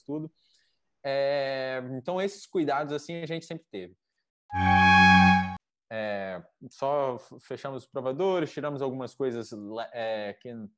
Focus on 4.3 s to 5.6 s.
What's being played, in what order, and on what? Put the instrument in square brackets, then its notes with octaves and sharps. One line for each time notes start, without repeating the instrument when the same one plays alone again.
[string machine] F#2 G5 C#6 [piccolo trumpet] G#5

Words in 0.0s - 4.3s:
tudo. É, então, esses cuidados, assim, a gente sempre teve.